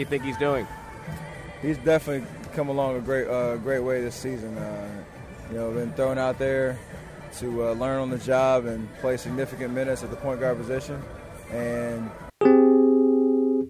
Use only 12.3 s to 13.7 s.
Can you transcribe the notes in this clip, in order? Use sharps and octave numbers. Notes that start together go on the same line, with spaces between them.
C4 G4 G#4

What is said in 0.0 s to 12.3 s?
you think he's doing? He's definitely come along a great uh, great way this season. Uh, you know, been thrown out there to uh, learn on the job and play significant minutes at the point guard position, and